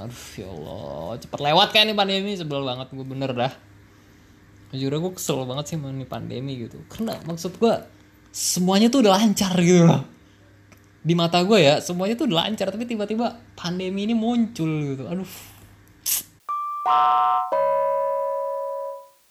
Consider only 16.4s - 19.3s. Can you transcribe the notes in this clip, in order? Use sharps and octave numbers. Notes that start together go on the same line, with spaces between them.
D6
F#5 A#5 C6 D6 E6
C#5 D#5 B5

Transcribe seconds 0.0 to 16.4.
Aduh ya allah cepet lewat kayak nih pandemi sebel banget gue bener dah. Jujur gue kesel banget sih mengenai pandemi gitu. Karena maksud gue semuanya tuh udah lancar gitu loh. Di mata gue ya semuanya tuh udah lancar tapi tiba-tiba pandemi ini muncul gitu. Aduh.